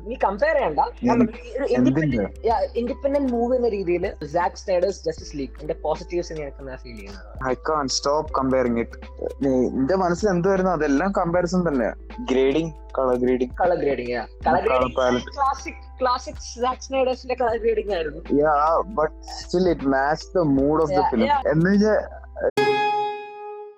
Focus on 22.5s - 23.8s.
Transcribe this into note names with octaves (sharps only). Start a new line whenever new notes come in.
G#4